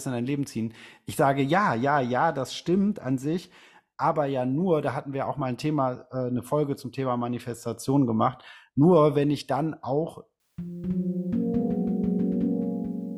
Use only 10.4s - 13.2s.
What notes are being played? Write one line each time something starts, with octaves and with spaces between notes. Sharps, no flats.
F3
F#3
F3
A#3 C#4
G#3 B3
F#3 A#3
G#3
F#3 A#3
A#3 C#4
B3
A#3 C#4
G#3 B3
F#3 A#3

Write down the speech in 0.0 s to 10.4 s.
in dein Leben ziehen. Ich sage ja, ja, ja, das stimmt an sich, aber ja nur, da hatten wir auch mal ein Thema, äh, eine Folge zum Thema Manifestation gemacht, nur wenn ich dann auch